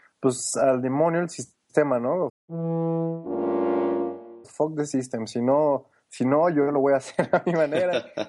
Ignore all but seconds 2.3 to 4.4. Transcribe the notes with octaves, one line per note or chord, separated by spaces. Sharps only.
E3
G2 A3 A#3 C#4 F4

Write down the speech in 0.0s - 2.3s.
pues al demonio el sistema, ¿no?